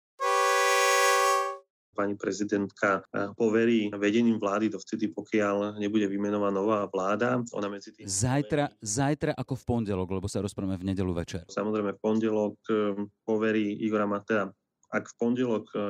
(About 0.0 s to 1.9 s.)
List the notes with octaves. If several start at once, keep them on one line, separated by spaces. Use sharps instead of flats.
G4 B4 C#5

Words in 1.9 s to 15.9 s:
pani prezidentka poverí vedením vlády dovtedy, pokiaľ nebude vymenovaná nová vláda. Ona medzi tým... Zajtra, zajtra ako v pondelok, lebo sa rozprávame v nedelu večer. Samozrejme v pondelok poverí Igora Matea ak v pondelok e,